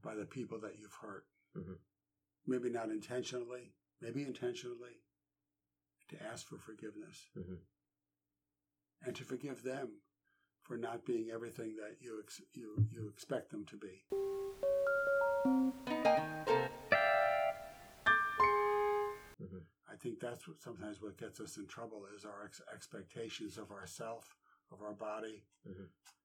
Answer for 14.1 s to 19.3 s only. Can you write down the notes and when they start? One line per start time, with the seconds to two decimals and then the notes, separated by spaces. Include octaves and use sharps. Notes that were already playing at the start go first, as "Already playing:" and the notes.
14.12 G4
14.63 C#5
14.87 F6
15.07 C#5
15.21 A#5
15.45 C4
15.87 B3 D#4
16.05 A#3 D#5 G5 G#5
16.17 D#3
16.47 C3 A#3 A4 A#4 C5
16.92 D5 E5 F5 G5
18.06 D6 G6 A6
18.40 G#4 C6 C#7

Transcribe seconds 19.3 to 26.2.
Mhm. I think that's what sometimes what gets us in trouble is our ex- expectations of ourself, of our body. Mhm.